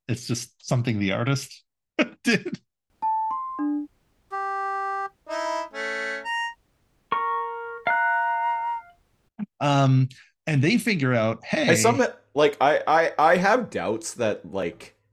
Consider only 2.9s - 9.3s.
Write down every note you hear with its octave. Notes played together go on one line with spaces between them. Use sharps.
A5
C6
D4
G4
D#4 E4
A3 C#4
A#5
A#4 C#6
F5 A#5 F#6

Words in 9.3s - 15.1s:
Um, and they figure out, hey, I some like I, I I have doubts that like